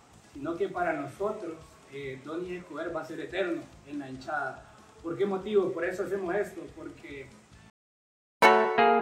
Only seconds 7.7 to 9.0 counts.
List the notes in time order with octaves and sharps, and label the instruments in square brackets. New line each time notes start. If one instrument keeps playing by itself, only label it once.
[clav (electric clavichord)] A3 C#5 [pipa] F#4 A4 B5
[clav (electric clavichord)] A#3 G#4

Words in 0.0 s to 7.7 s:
sino que para nosotros eh, Donis Escobar va a ser eterno en la hinchada. ¿Por qué motivo? Por eso hacemos esto, porque